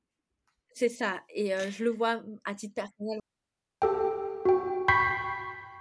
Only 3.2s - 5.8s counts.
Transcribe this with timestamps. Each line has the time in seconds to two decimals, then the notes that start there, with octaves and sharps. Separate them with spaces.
3.82 G4 A4 G5
4.45 F#4 G5
4.88 G5 B5 C#6 G6 B6 C7